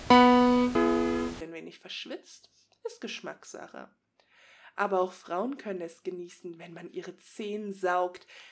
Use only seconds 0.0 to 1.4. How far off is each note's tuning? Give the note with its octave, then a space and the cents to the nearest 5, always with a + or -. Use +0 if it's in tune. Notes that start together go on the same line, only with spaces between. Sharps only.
B3 +0 F#5 +0 B5 +0
B3 +0 E4 +45 G#4 +25